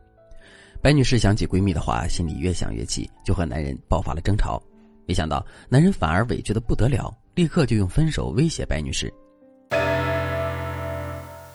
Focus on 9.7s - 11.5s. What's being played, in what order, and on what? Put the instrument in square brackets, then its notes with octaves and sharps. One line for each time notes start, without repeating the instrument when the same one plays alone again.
[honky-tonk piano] F1 D4 E5 G#6 A6 D#7